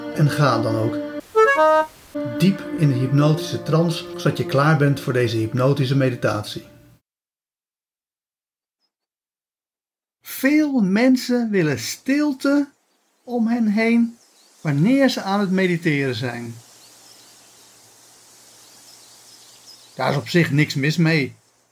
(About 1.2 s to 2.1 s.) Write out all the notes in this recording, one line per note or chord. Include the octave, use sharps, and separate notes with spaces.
A4
C#5
D#4